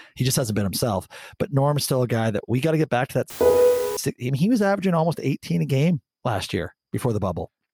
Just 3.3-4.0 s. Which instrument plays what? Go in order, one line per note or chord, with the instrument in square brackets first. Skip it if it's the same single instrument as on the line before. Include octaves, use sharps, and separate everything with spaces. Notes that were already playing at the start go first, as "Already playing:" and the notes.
[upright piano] G#4 B4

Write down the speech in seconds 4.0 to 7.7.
Six, I mean, he was averaging almost 18 a game last year before the bubble.